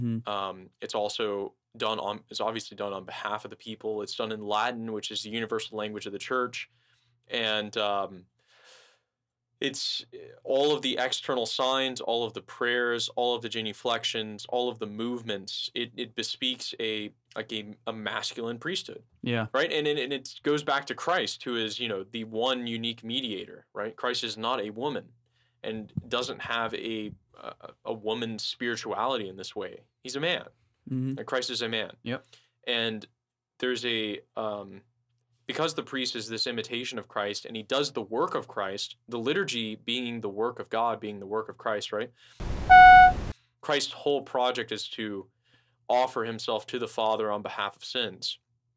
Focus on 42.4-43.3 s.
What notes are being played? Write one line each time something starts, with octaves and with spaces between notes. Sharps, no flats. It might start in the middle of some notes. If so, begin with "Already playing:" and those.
F#5